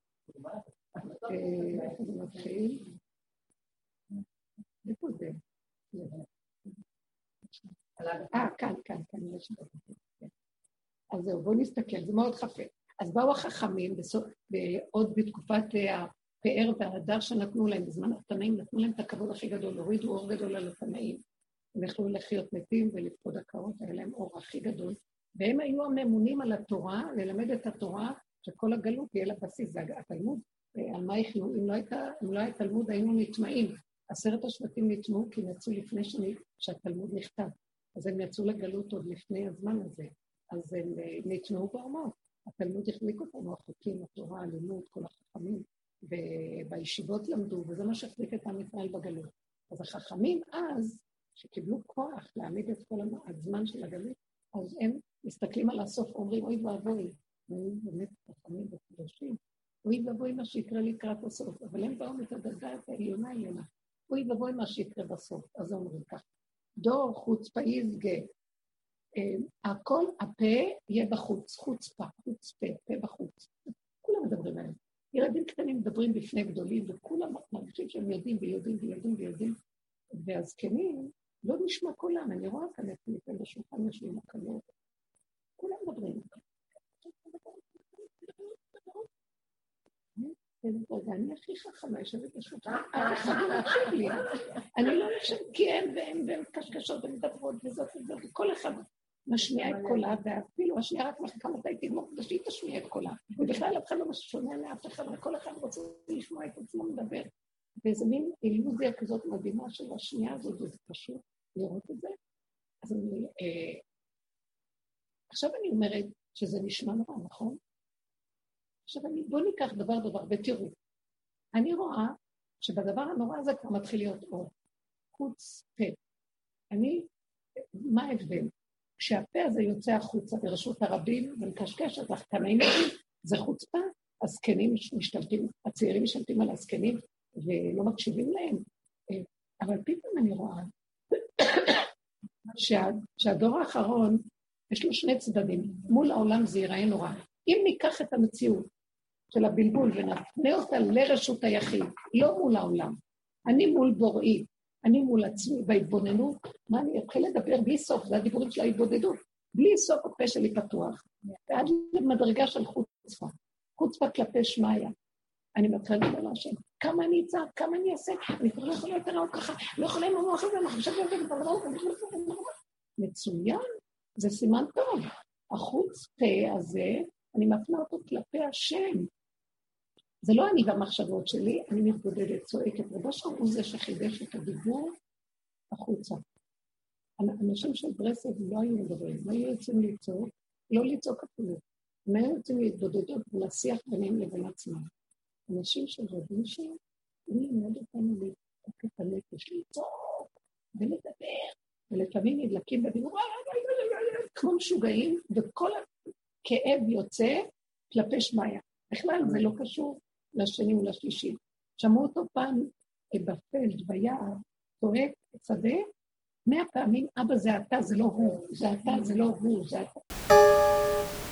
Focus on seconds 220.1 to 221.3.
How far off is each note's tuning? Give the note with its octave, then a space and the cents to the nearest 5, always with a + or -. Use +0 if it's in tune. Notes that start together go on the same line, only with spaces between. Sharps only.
G#4 +0 D5 +10